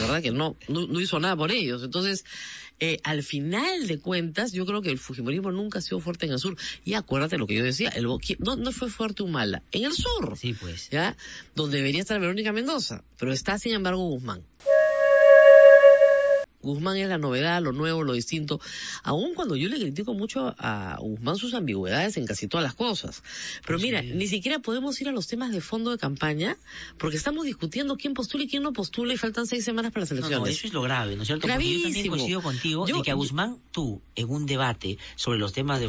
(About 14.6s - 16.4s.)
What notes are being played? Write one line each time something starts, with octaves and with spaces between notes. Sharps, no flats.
C#5 D#5